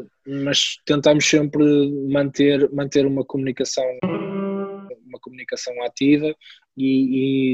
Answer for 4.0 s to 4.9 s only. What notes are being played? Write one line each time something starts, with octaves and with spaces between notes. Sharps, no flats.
F#3
E3
G#3
G3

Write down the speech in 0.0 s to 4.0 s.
uh, mas tentamos sempre manter, manter uma comunicação,